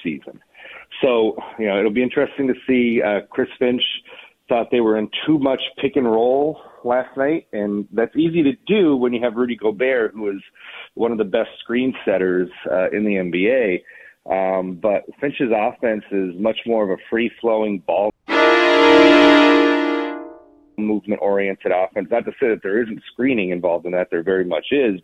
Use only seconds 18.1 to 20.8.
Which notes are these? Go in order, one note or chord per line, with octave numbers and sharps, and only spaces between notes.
D4 E4 F4 G#4 A#4 D#5